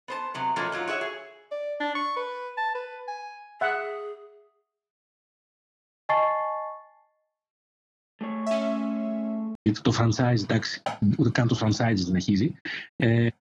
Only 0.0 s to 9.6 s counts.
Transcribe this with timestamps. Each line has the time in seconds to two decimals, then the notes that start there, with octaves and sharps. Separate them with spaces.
0.08 B3 C5 A5
0.34 C3 F#3 B3
0.56 B2 F3 F#3 A3 A#3 C#4
0.72 G#2 F#3 F4
0.88 F#4 G#4 C#5 E5
1.01 G#4
1.51 D5
1.80 D4
1.95 C#6
2.16 B4
2.57 A5
2.75 B4
3.08 G#5
3.61 G#4 E5 F#5
6.09 D#5 G#5 A5 C#6 A6 C7
8.21 A3 G#4 C#5
8.46 C#4 E5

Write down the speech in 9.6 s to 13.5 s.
το franchise, εντάξει, ούτε καν το franchise δεν αρχίζει. Ε,